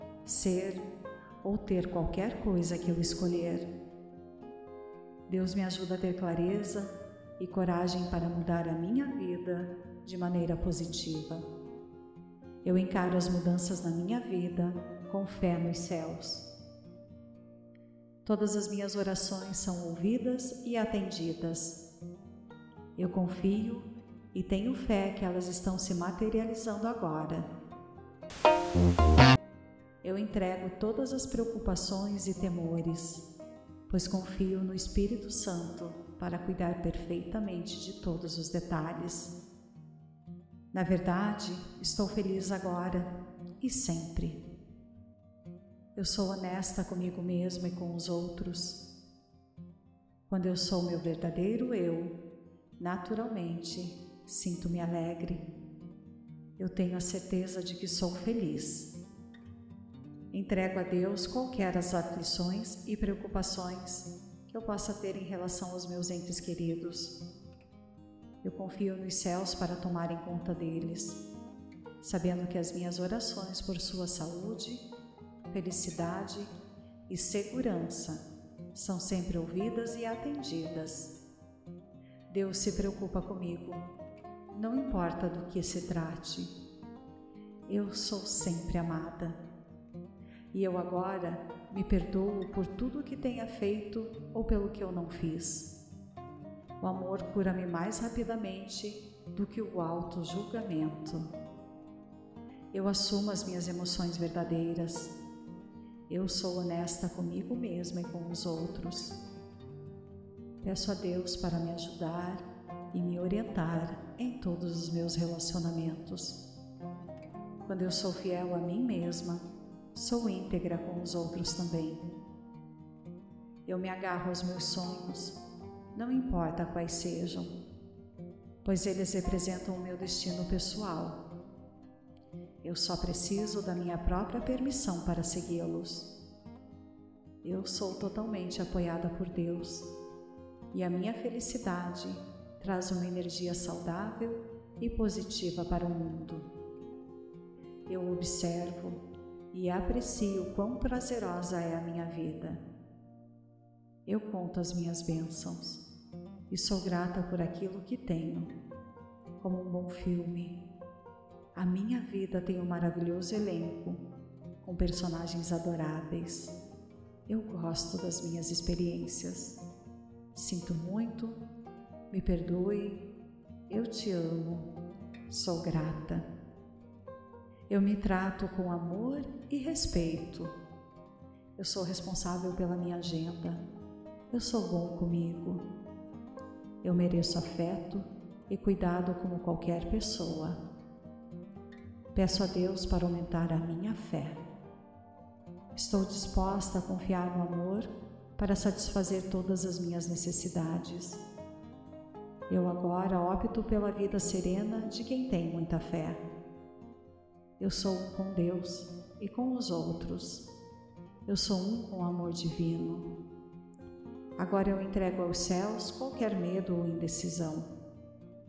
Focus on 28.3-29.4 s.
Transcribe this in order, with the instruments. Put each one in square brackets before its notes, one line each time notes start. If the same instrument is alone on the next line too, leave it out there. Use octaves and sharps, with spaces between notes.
[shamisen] F3 D#4
[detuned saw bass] F2
[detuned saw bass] D#2 [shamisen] F4
[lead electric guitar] C3 [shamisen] B3 D#4 F4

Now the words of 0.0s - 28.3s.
ser ou ter qualquer coisa que eu escolher. Deus me ajuda a ter clareza e coragem para mudar a minha vida de maneira positiva. Eu encaro as mudanças na minha vida com fé nos céus. Todas as minhas orações são ouvidas e atendidas. Eu confio e tenho fé que elas estão se materializando agora